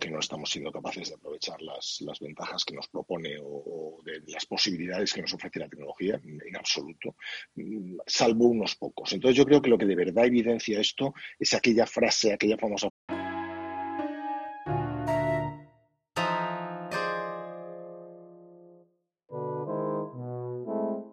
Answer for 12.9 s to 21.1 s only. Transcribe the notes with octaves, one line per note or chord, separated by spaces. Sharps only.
F#2 E4 G#5 G#6
D4 D#4
D2 A#2 F4 F#4
E5 A#5
E3 F3 D#4 F4 D#5 E5
G#4 C5 D5 D#5
B2 D3 D4 B4
D#3 G#3 E4 C5
B2
G#3 A3 C4 E4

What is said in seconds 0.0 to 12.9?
que no estamos siendo capaces de aprovechar las, las ventajas que nos propone o, de las posibilidades que nos ofrece la tecnología, en absoluto, salvo unos pocos. Entonces yo creo que lo que de verdad evidencia esto es aquella frase, aquella famosa